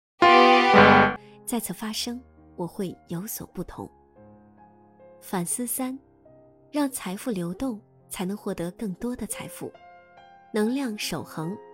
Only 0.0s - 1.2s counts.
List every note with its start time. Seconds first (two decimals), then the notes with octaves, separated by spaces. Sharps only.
0.22 B3 F4 G4
0.74 G1 G3 G#3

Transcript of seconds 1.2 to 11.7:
再次发生，我会有所不同。反思三。让财富流动，才能获得更多的财富。能量守恒